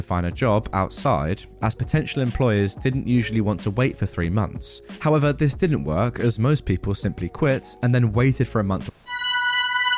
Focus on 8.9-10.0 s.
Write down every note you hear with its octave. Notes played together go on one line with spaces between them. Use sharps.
B5 F#6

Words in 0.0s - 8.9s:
find a job outside, as potential employers didn't usually want to wait for three months. However, this didn't work as most people simply quit and then waited for a month